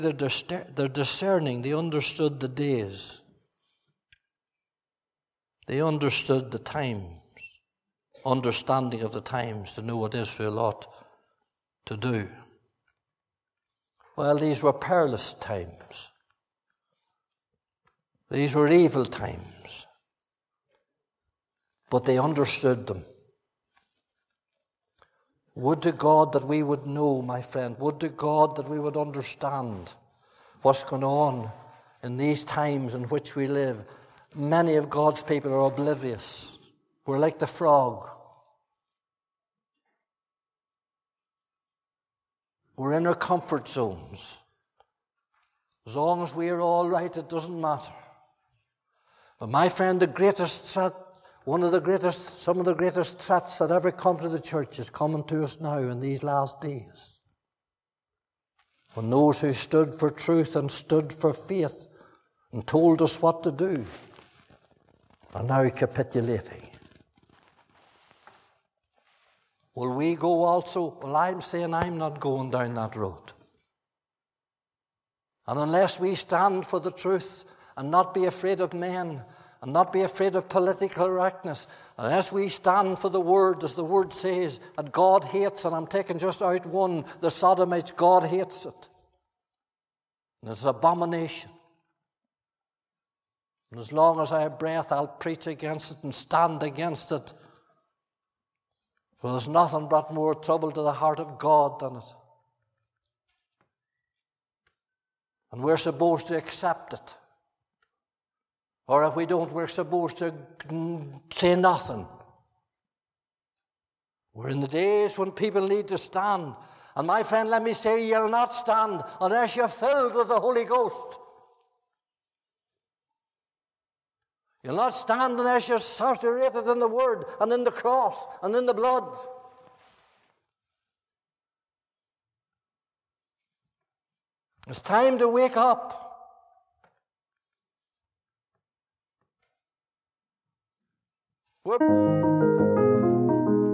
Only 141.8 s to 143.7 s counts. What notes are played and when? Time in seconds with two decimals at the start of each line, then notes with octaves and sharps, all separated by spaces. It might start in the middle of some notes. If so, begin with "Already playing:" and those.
Already playing: D#4
141.88 G#2
142.06 D#3
142.23 D#3 D#4
142.41 G#3 A#4
142.58 G#2 A#4
142.76 B2 G#4
142.94 G#3
143.03 F4
143.12 B2
143.29 B2 D#4
143.46 G#3